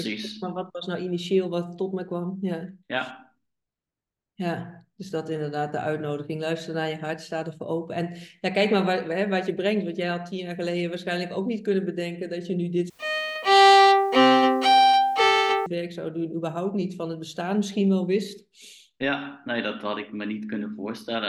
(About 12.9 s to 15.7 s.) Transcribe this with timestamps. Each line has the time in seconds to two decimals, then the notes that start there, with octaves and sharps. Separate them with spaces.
13.01 D#5
13.44 G4
14.13 C4 G4
14.62 G5
15.16 G4 A4